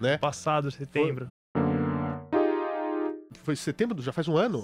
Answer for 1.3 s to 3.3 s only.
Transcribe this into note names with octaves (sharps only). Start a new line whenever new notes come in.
F#2 D3 A#3 B3
D#4 F4 G4 G#4 D#5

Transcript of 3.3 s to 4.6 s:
Foi, foi setembro? Já faz um ano?